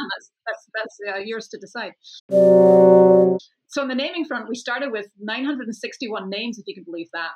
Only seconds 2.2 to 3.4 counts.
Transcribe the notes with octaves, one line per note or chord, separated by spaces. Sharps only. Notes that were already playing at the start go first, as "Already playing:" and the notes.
C3 F#3 D5